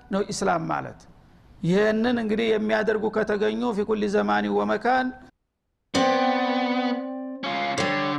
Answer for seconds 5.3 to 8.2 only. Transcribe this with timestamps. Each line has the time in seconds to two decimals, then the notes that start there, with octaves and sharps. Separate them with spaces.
5.94 B3 C4 D5 G5
7.44 C#4 F4
7.78 D3 G3 C#5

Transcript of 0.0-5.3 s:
ነው ኢስላም ማለት። ይህንን እንግዲህ የሚያደርጉ ከተገኙ ፊኩል ዘማኒ ወመካን